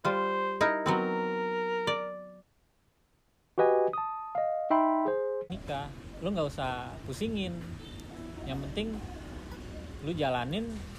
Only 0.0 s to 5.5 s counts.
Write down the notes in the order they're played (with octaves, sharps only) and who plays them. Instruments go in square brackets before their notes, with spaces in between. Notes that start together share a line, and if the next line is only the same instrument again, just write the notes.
[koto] G3 F4 [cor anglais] C5
[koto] D#4 E4 A#4
[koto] F#3 B3 C4 [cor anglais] A#4
[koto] D5
[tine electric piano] F#4 G4 B4 D#5 G#5
A5 D#6
D#5 F5
D#4 E5 G5 B5 C6
G#4 C5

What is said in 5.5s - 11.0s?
nikah lu nggak usah pusingin. Yang penting lu jalanin